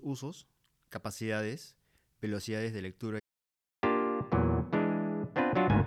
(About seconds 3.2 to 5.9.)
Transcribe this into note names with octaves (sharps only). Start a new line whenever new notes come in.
A#3 D4 F4 G4
E2 A#2 E3 F#3
E3 G#3 D4
B3 C4 D4 F4 B4
F#3 D4 F4 F#4
G#1 D2 G#2 A#3 B3 G#5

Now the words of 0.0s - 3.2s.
usos, capacidades, velocidades de lectura